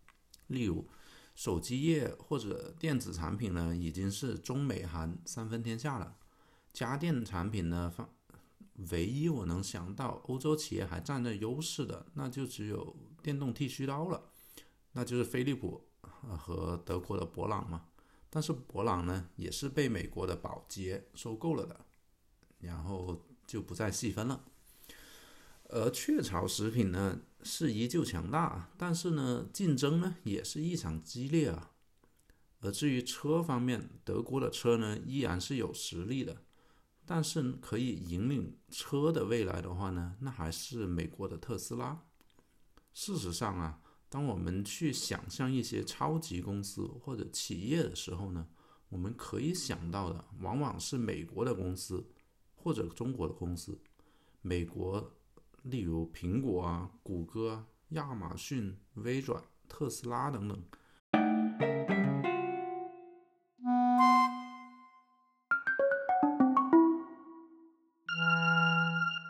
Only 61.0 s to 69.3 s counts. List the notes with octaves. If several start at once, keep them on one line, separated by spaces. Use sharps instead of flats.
A3 D#4 E4 D5 F#5 G5
C#3 A#4 E5
F#2 G3 G#4 E5
C#3
F4 F#4
B3
C6
F6
G6
C#5
F#6
F#5
D4
C4
C#6
E4
E3 F6